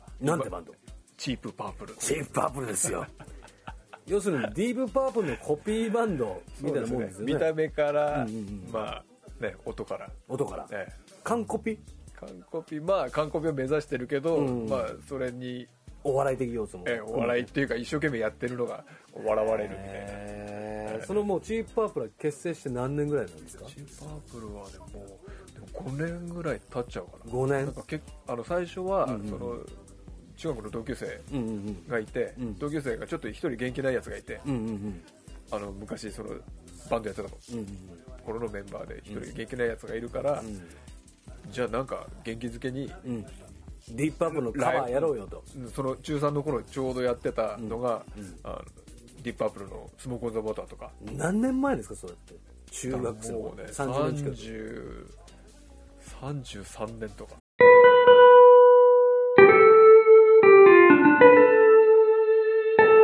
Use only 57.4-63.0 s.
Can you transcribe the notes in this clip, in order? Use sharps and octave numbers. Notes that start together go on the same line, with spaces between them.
B4
B4
B4
G4
A4
G4
F4
D4
D4
B4
A4
A4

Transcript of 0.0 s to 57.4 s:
なんてバンド？チープパープル。チープパープルですよ要するに ディープパープルのコピーバンドみたいなもんですよね。見た目から、まあね音から。音から、ええ。完コピ？完コピ。まあ完コピを目指してるけど、まあそれにお笑い的要素も。えお笑いっていうか一生懸命やってるのが笑われるみたいな、えーそのもうチープパープルは結成して何年ぐらいなんですか？チーパープルはでもでも5年ぐらい経っちゃうかな。5年。なんかけあの最初は、その中学の同級生うんうんうん。がいて、同級生がちょっと一人元気ないやつがいて、うんうんうん。あの昔そのバンドやってたの、このメンバーで一人元気ないやつがいるから、じゃあなんか元気づけに、うん。ディープパープルのカバーやろうよと。その中3の頃ちょうどやってたのが、あのディップパープルのスモーク・オン・ザ・ウォーターとか。何年前ですかそれって。中学生のもうね30年近く30 33年とか。